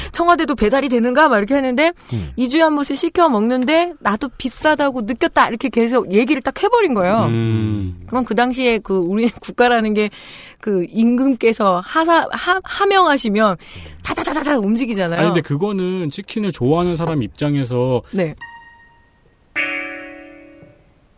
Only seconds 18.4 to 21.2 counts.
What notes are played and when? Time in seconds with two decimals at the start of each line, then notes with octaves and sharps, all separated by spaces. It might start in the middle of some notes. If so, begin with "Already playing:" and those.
18.41 A#5
19.56 D4 E4 F#4 C#5 D#5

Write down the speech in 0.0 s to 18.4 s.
청와대도 배달이 되는가 막 이렇게 했는데 음. 2주에 한 번씩 시켜 먹는데 나도 비싸다고 느꼈다 이렇게 계속 얘기를 딱 해버린 거예요. 음. 그건 그 당시에 그 우리 국가라는 게 그 임금께서 하사 하, 하명하시면 타타타타타 움직이잖아요. 아니 근데 그거는 치킨을 좋아하는 사람 입장에서 네.